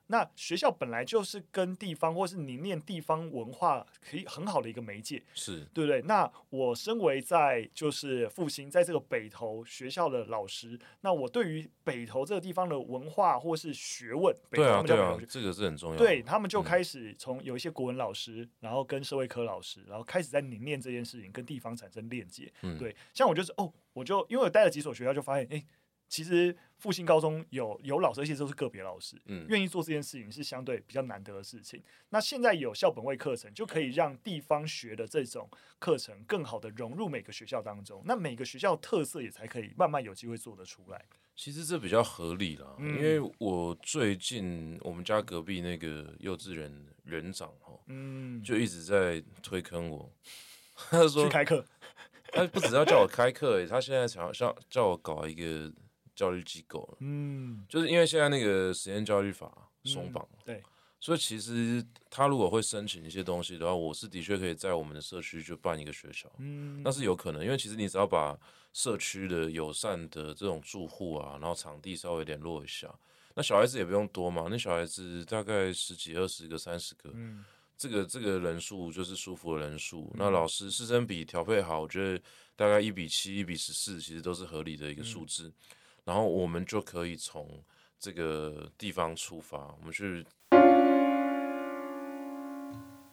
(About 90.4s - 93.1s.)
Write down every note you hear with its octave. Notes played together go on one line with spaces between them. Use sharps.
C#4 D4 F4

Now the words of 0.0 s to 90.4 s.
那学校本来就是跟地方或是凝练地方文化可以很好的一个媒介，是对不对？那我身为在就是复兴在这个北投学校的老师，那我对于北投这个地方的文化或是学问，对啊，对啊，这个是很重要。对，他们就开始从有一些国文老师，嗯、然后跟社会科老师，然后开始在凝练这件事情，跟地方产生链接。嗯，对，像我就是哦，我就因为我待了几所学校，就发现哎。诶其实复兴高中有有老师，而且都是个别老师，嗯，愿意做这件事情是相对比较难得的事情。那现在有校本位课程，就可以让地方学的这种课程更好的融入每个学校当中，那每个学校特色也才可以慢慢有机会做得出来。其实这比较合理啦，嗯、因为我最近我们家隔壁那个幼稚园园长哈，嗯，就一直在推坑我，他说去开课，他不只要叫我开课，他现在想要叫叫我搞一个。教育机构。了，嗯，就是因为现在那个实验教育法松绑，对，所以其实他如果会申请一些东西的话，我是的确可以在我们的社区就办一个学校，嗯，那是有可能，因为其实你只要把社区的友善的这种住户啊，然后场地稍微联络一下，那小孩子也不用多嘛，那小孩子大概十几、二十个、三十个，嗯，这个这个人数就是舒服的人数，那老师师生比调配好，我觉得大概一比七、一比十四，其实都是合理的一个数字。然后我们就可以从这个地方出发，我们去